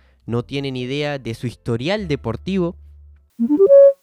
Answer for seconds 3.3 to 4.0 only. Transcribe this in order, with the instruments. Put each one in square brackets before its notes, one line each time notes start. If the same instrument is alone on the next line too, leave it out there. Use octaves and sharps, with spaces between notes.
[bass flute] A#3
D4
G4
C#5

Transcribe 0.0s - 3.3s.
no tienen idea de su historial deportivo